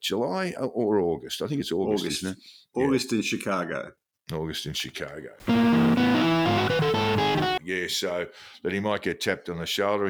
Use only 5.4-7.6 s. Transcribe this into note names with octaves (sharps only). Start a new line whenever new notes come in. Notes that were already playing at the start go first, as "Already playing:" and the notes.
A2 A#3
E3
A2 B3
D#4
E3 E4
G#2 F4
F#4
D#3 B4
A4
G#2 A4
D#3 G#4
G4
F#4